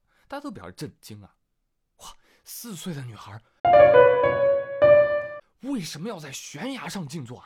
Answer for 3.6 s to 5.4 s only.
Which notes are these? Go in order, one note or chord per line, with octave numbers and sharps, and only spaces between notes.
F5
D5
C#5
B4
C#5
D5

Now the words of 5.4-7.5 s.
为什么要在悬崖上静坐？